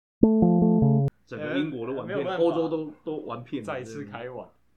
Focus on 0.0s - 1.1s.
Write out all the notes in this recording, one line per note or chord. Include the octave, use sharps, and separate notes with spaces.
A3
F3
A3
C#3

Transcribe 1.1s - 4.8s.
整个英国都玩遍，欧洲都都玩遍了，再次开玩。